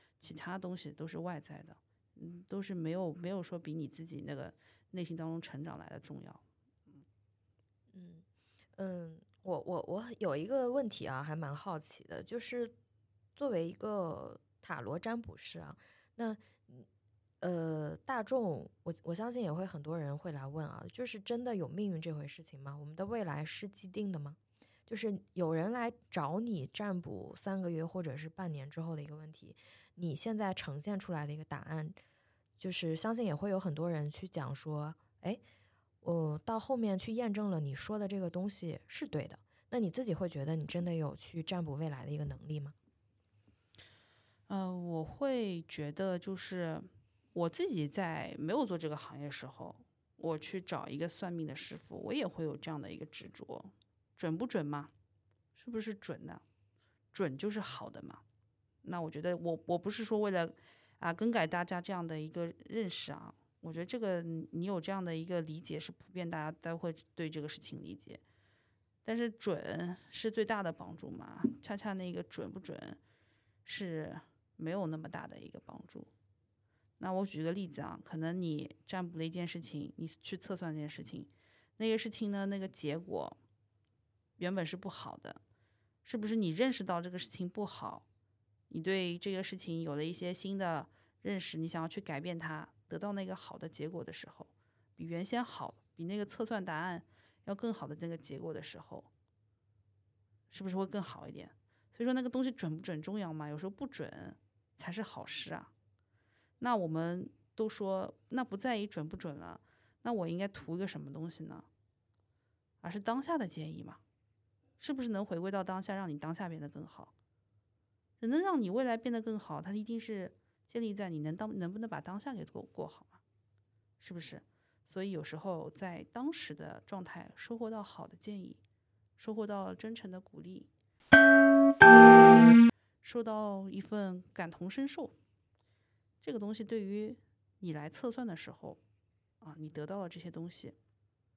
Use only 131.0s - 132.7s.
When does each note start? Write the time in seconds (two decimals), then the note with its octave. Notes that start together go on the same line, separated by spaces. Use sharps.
131.13 C#4 E5 G6
131.82 E3 A#3 G4 A5 G6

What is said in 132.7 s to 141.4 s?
受到一份感同身受。这个东西对于你来测算的时候，啊，你得到了这些东西